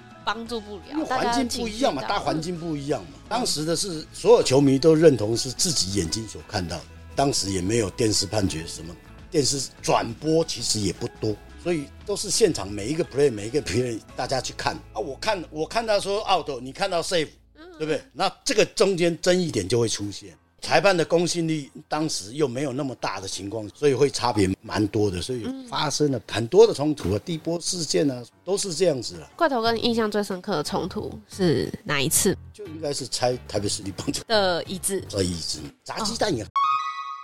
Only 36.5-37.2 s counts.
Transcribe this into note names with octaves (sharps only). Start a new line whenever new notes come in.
C#6
D#6
D#7
B6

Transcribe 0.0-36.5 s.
帮助不了。环境不一样嘛，大环境不一样嘛。当时的是所有球迷都认同是自己眼睛所看到的，当时也没有电视判决什么，电视转播其实也不多。所以都是现场每一个 play 每一个 play 大家去看啊，我看我看到说 out，你看到 safe，对不对？那这个中间争议点就会出现，裁判的公信力当时又没有那么大的情况，所以会差别蛮多的，所以发生了很多的冲突啊，第波事件啊，都是这样子了。怪头哥你印象最深刻的冲突是哪一次？就应该是拆台北市立棒球的椅子，呃，椅子砸鸡蛋也。